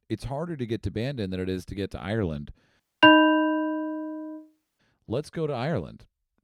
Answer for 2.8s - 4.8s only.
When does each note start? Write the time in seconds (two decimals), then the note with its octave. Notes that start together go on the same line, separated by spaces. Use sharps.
3.03 D#4 D#5 B5 G6 F7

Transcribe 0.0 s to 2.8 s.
It's harder to get to Bandon than it is to get to Ireland.